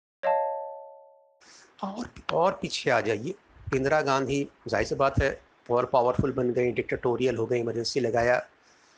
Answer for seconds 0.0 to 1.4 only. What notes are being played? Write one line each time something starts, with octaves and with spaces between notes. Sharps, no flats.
C#5 D#5 F5 A5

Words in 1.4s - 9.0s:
और और पीछे आ जाइए। इंदिरा गांधी, ज़ाहिर सी बात है, और पावरफुल बन गई डिक्टेटोरियल हो गई इमरजेंसी लगाया।